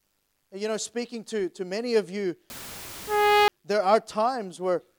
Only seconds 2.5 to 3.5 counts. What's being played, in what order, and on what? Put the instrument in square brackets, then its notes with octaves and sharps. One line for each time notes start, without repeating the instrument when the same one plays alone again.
[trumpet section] G#4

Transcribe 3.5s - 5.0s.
there are times where,